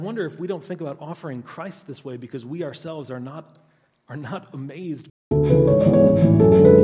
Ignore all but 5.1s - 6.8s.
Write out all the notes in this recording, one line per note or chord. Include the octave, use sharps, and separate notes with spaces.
D2 A4
C#3 E3 B4
G#2 C#5
D5
E3 G#3 B3
C#5
A1
A2 E3
F#2 A4
A4
D3 G#3
B4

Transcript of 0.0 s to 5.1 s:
wonder if we don't think about offering Christ this way because we ourselves are not are not amazed